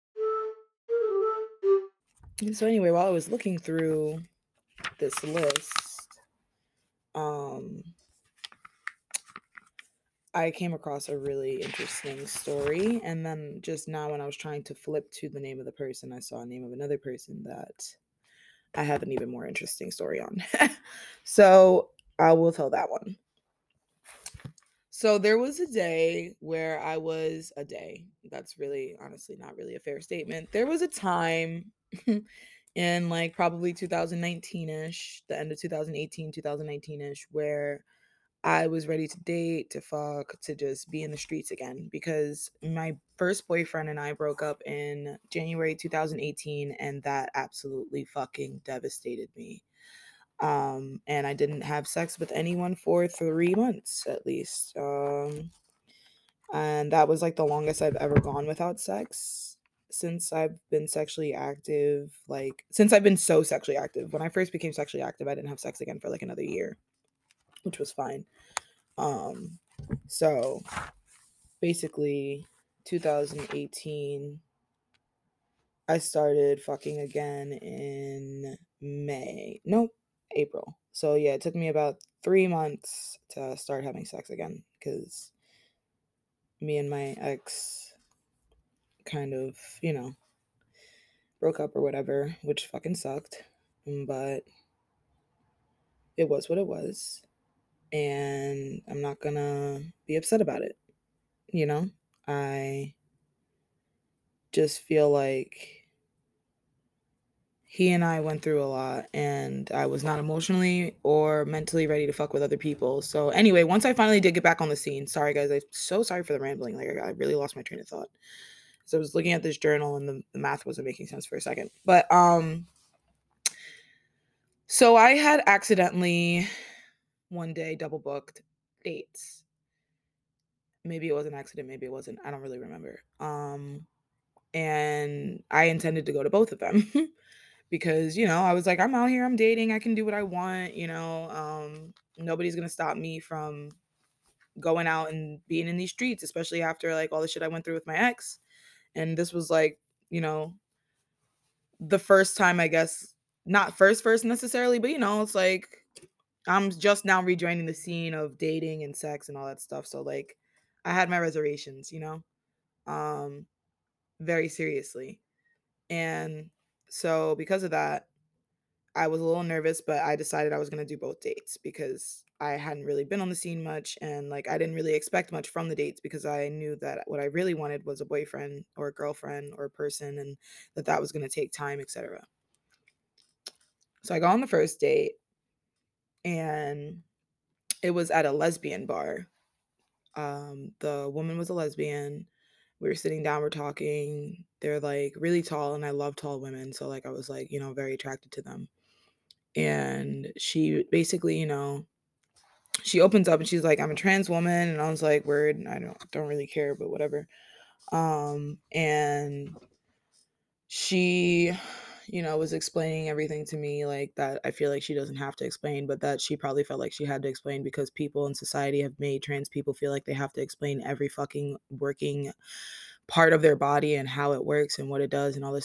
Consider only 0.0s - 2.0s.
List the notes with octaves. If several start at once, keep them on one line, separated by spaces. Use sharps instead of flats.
A4
A#4
A4
G4
A4
G4